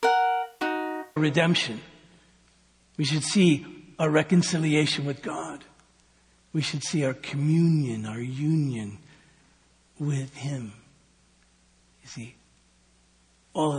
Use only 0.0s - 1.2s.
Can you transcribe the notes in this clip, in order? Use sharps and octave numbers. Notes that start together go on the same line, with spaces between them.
A#4 F#5
D#4 F#4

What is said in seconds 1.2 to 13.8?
redemption. We should see our reconciliation with God. We should see our communion, our union with Him. You see, all